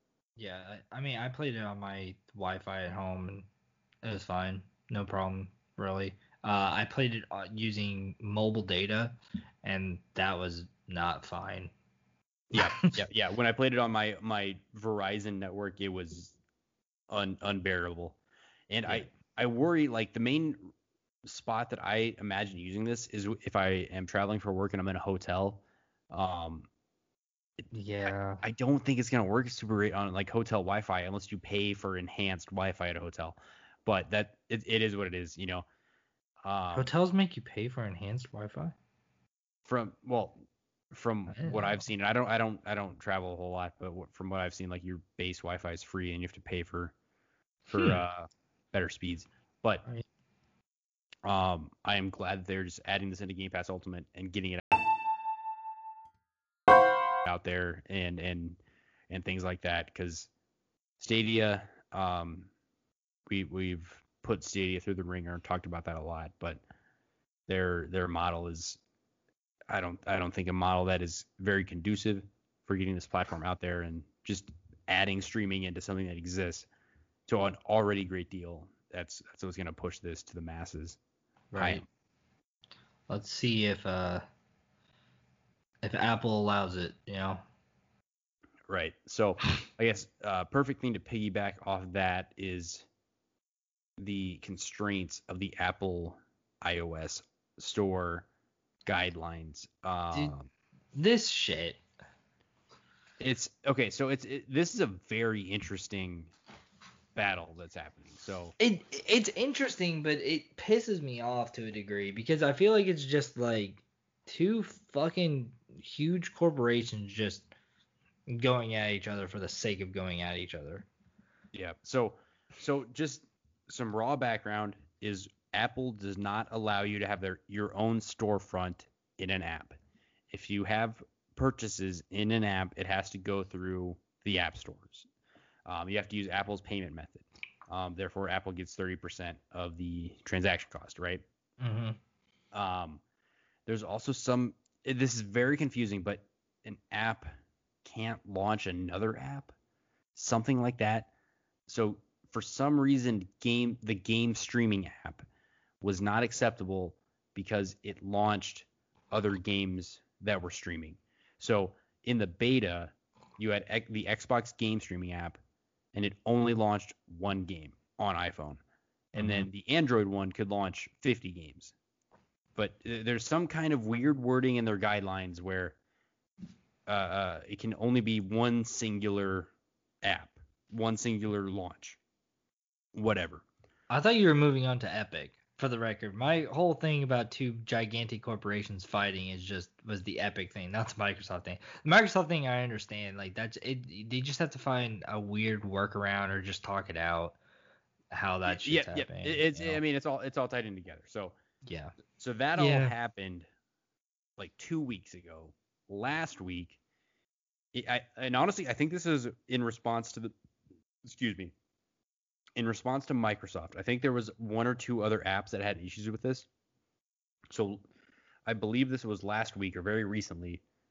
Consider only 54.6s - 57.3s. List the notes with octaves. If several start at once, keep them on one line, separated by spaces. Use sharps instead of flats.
A5 E7
C5 F5 F#5 B5 C#6 G6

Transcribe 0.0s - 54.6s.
yeah, I, I mean, I played it on my Wi-Fi at home, and it was fine, no problem really. Uh, I played it uh, using mobile data, and that was not fine. Yeah, yeah, yeah. When I played it on my my Verizon network, it was un, unbearable, and yeah. I I worry like the main spot that I imagine using this is if I am traveling for work and I'm in a hotel. Um, yeah. I, I, don't think it's gonna work super great on like hotel Wi-Fi unless you pay for enhanced Wi-Fi at a hotel. But that it, it is what it is, you know. Um, Hotels make you pay for enhanced Wi-Fi. From well, from what know. I've seen, I don't I don't I don't travel a whole lot, but what, from what I've seen, like your base Wi-Fi is free and you have to pay for for hmm. uh, better speeds. But right. um, I am glad they're just adding this into Game Pass Ultimate and getting it